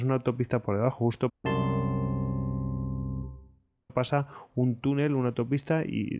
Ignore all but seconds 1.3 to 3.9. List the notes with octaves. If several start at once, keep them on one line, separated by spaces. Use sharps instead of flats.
C2 F#2 C3 A5 C6